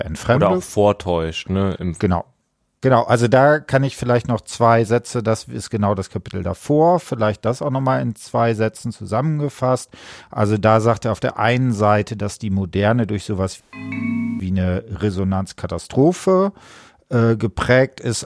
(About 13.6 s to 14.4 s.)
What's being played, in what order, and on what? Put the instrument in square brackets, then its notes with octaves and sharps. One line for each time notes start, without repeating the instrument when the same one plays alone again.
[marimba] G#2 E3 G#3 C4
A#3 C#4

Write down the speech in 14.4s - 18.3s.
wie eine Resonanzkatastrophe äh, geprägt ist,